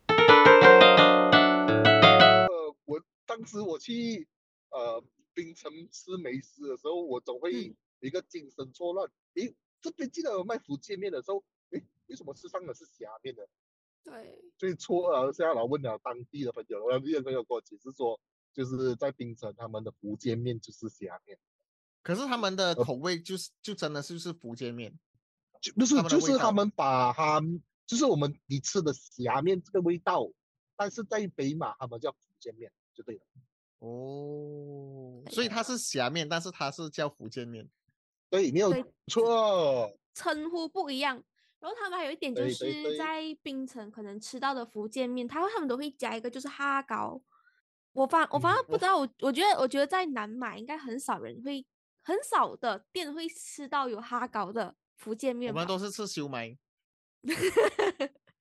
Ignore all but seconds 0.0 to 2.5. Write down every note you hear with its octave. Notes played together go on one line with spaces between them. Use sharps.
A4
A#4
D4 A4 B4
A#4 C5
F#3 A#4 C5
D#5 F5
D4 D#5 F5
D4 E5 F#5
A2
E5 F#5
F#3 D#5 F5
E5 F#5